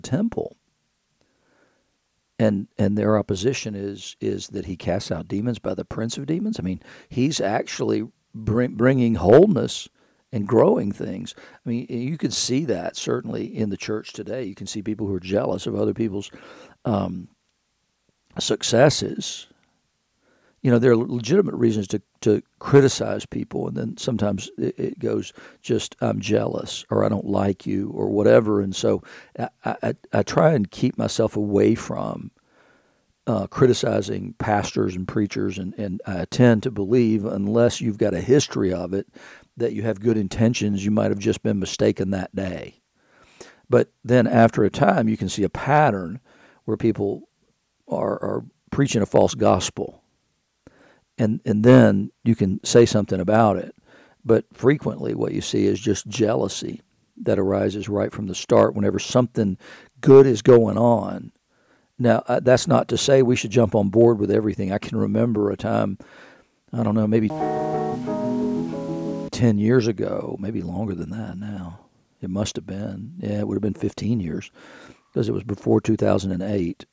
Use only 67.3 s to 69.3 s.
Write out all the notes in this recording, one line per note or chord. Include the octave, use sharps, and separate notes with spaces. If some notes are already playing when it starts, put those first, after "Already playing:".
Already playing: D#3
A3 D#4 F#4
D#3
A3 D#4 F#4
B2
G#3 D#4 G#4
B2
G#3 D#4 G#4
E3
G#3 C#4 E4
E3
G#3 C#4 E4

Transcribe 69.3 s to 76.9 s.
10 years ago, maybe longer than that now. It must have been. Yeah, it would have been 15 years because it was before 2008.